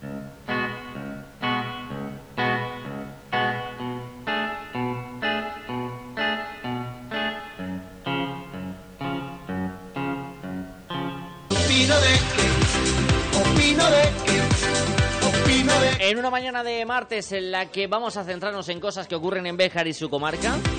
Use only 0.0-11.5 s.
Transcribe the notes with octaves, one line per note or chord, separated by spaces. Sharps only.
C#2
B2 G#3 B3 F#4
C#2
B2 G#3 B3 F#4
C#2
B2 G#3 B3 F#4
C#2
B2 G#3 B3 F#4
B2
A3 D4 G#4
B2
A3 D4 G#4
B2
A3 D4 G#4
B2
A3 D4 G#4
F#2
C#3 F3
F#2
C#3 F3
F#2
C#3 F3
F#2
C#3 F3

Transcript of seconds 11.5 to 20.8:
opino de que, opino de que, opino de En una mañana de martes en la que vamos a centrarnos en cosas que ocurren en Béjar y su comarca,